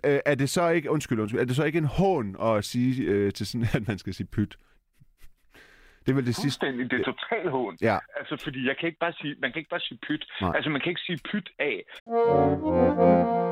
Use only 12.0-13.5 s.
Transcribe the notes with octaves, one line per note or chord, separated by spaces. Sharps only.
A#3
F#2 D3 F#3
F2 D#4
F3
B3
D4
F2 F3 A#3
G#3
A#3
F3